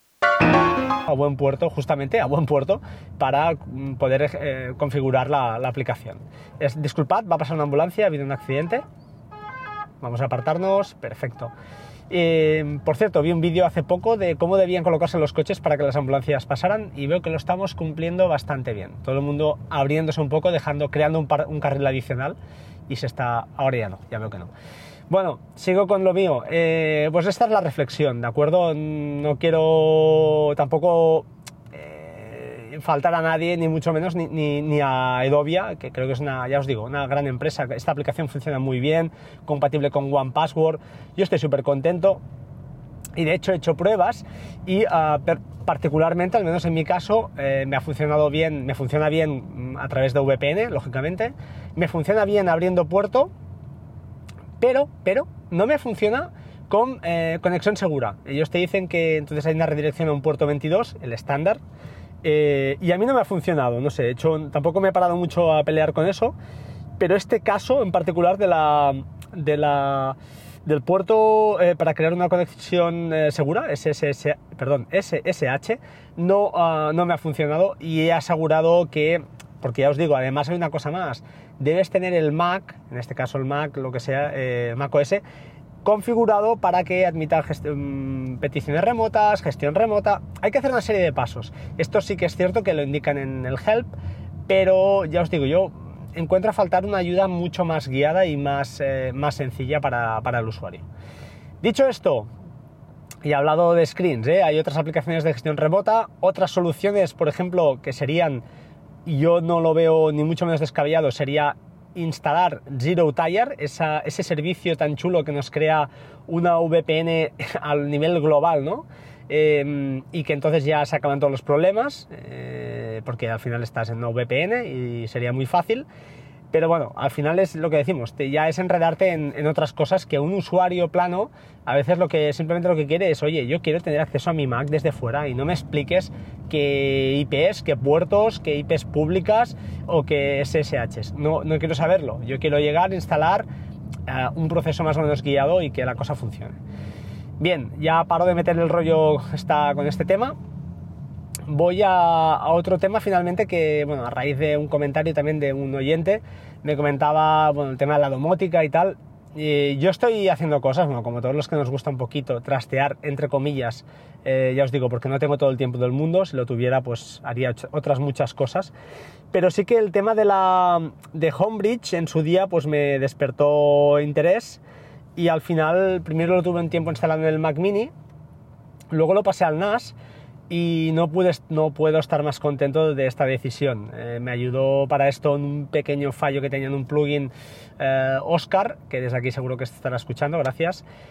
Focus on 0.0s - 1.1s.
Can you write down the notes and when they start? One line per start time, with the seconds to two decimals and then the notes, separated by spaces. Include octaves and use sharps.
0.22 D5 F5 C#6 F6 F#6 B6
0.40 A1 E2 A#2 D#4 D#7 E7
0.53 E4 F4 C#5 G5 A5 C#6
0.77 C4
0.90 G#5 C6 D#6